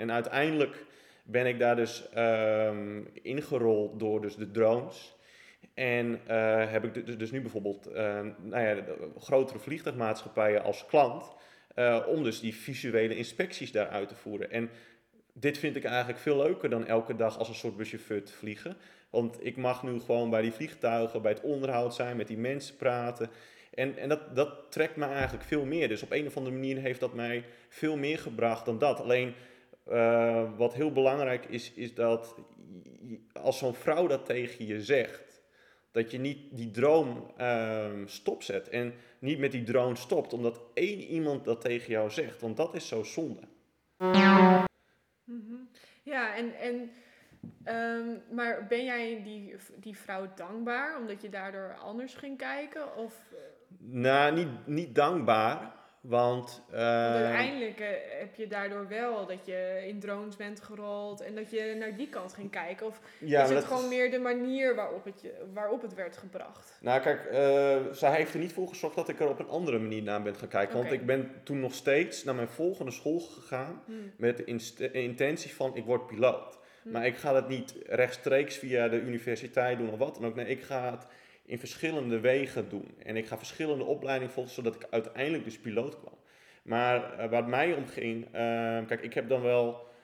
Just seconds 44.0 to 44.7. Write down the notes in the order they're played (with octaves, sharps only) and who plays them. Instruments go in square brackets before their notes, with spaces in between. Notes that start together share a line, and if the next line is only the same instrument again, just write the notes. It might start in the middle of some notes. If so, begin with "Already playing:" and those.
Already playing: [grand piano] F#3
[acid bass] G3
[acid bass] F#3 [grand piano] G3